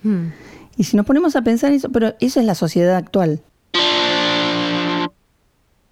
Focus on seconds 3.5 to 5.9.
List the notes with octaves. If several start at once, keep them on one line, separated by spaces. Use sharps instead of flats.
F3 D4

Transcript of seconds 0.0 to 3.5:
Mm. Y si nos ponemos a pensar eso, pero eso es la sociedad actual.